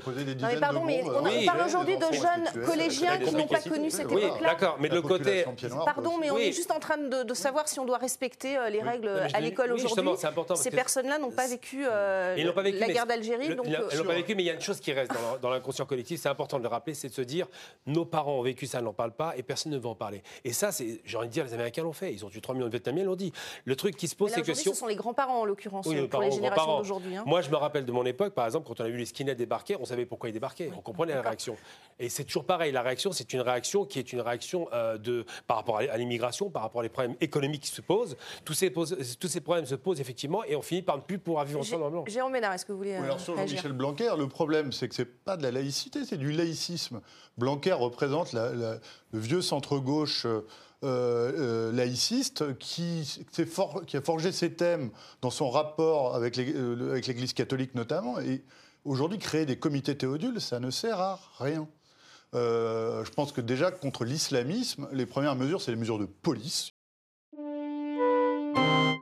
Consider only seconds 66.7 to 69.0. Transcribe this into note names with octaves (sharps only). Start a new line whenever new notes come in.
D4
B4
C3 D#3 C4 C6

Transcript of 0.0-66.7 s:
pardon, mais on parle aujourd'hui de jeunes collégiens qui n'ont pas connu cette époque-là. D'accord, mais de l'autre côté. Pardon, mais on est juste en train de savoir si on doit respecter euh, les règles à l'école aujourd'hui. Ces personnes-là n'ont pas vécu euh, la guerre d'Algérie. Elles n'ont pas vécu, mais il y a une chose qui reste dans l'inconscient collectif, c'est important de le rappeler, c'est de se dire nos parents ont vécu ça, n'en parlent pas, et personne ne veut en parler. Et ça, j'ai envie de dire, les Américains l'ont fait. Ils ont tué 3 millions de Vietnamiens, ils l'ont dit. Le truc qui se pose, c'est que si. Ce sont les grands-parents, en l'occurrence, pour les générations d'aujourd'hui. Hein. Moi, je me rappelle de mon époque, par exemple, quand on a vu les skinheads débarquer, on savait pourquoi ils débarquaient. On comprenait la réaction. Et c'est toujours pareil. La réaction, c'est une réaction qui est une réaction euh, de, par rapport à l'immigration, par rapport aux problèmes économiques qui se posent. Tous ces, tous ces problèmes se posent effectivement et on finit par ne plus pouvoir vivre ensemble dans le Jérôme Ménard, est-ce que vous voulez. alors sur Jean-Michel Blanquer, le problème, c'est que ce n'est pas de la laïcité, c'est du laïcisme. Blanquer représente le vieux centre-gauche. Euh, euh, laïciste qui, qui, a forgé ses thèmes dans son rapport avec euh, l'Église catholique notamment. Et aujourd'hui, créer des comités théodules, ça ne sert à rien. Euh, je pense que déjà, contre l'islamisme, les premières mesures, c'est les mesures de police.